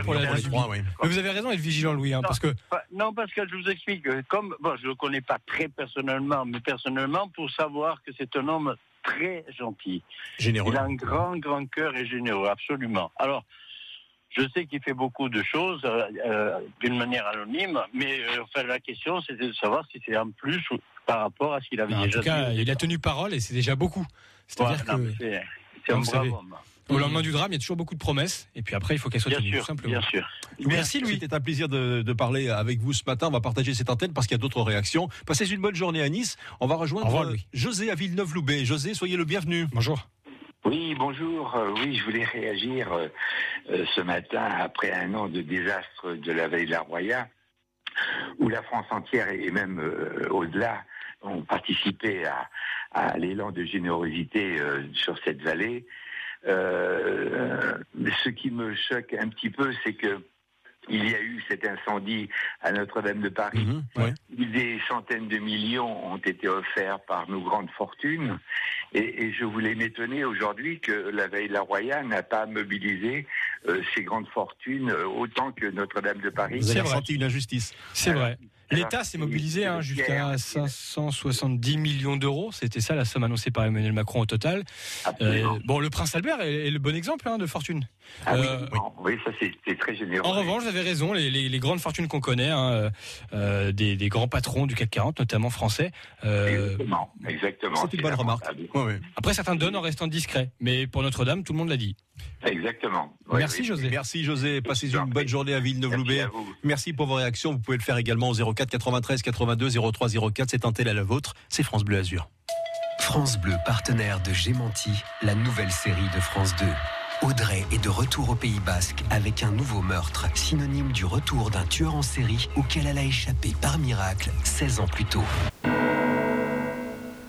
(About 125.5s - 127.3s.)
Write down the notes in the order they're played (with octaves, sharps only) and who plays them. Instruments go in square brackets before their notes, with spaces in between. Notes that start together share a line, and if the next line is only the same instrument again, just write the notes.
[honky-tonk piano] G1 [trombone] A3 [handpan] B3 D#4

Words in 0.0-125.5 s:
pour la trois, oui. Mais vous avez raison d'être vigilant, Louis, hein, parce que Pas- Non, parce que je vous explique, euh, comme bon, je le connais pas très personnellement, mais personnellement pour savoir que c'est un homme très gentil. Généreux. Il a un grand, grand cœur et généreux, absolument. Alors, je sais qu'il fait beaucoup de choses euh, euh, d'une manière anonyme, mais euh, enfin, la question c'était de savoir si c'est en plus ou- par rapport à ce qu'il avait en déjà tout cas, dit. il a tenu parole et c'est déjà beaucoup. C'est-à-dire Voilà, que c'est- un brave savez, homme. Au lendemain du drame, il y a toujours beaucoup de promesses et puis après, il faut qu'elles soient tenues, tout simplement. bien sûr. Merci Louis. C'était un plaisir de, de parler avec vous ce matin. On va partager cette antenne parce qu'il y a d'autres réactions. Passez une bonne journée à Nice. On va rejoindre revoir, euh. José à Villeneuve-Loubet. José, soyez le bienvenu. Bonjour. Oui, bonjour. Euh, oui, je voulais réagir euh, euh, ce matin après un an de désastre de la vallée de la Roya, où la France entière et même euh, au-delà ont participé à, à l'élan de générosité euh, sur cette vallée. Euh, ce qui me choque un petit peu, c'est que il y a eu cet incendie à Notre-Dame de Paris. Des centaines de millions ont été offerts par nos grandes fortunes. Et, et je voulais m'étonner aujourd'hui que la veille la Royale n'a pas mobilisé euh, ces grandes fortunes euh, autant que Notre-Dame de Paris. Vous avez ressenti une injustice. C'est vrai. L'État s'est mobilisé hein, jusqu'à 570 millions d'euros. C'était ça la somme annoncée par Emmanuel Macron au total. Euh, bon, le prince Albert est, est le bon exemple hein, de fortune. Ah oui, Euh, oui, ça c'est très généreux. En revanche, vous avez raison, les, les- les grandes fortunes qu'on connaît, hein, euh, des, des grands patrons du CAC 40, notamment français. euh, Exactement, exactement. C'est une bonne remarque. après, certains donnent en restant discrets, mais pour Notre-Dame, tout le monde l'a dit. Exactement. Merci José. Merci José. Passez une bonne journée à Villeneuve-Loubet. Merci pour vos réactions. Vous pouvez le faire également au 04 93 82 03 04. C'est un tel à la vôtre. C'est France Bleu Azur. France Bleu, partenaire de Gémenti, la nouvelle série de France 2. Audrey est de retour au Pays Basque avec un nouveau meurtre, synonyme du retour d'un tueur en série auquel elle a échappé par miracle 16 ans plus tôt.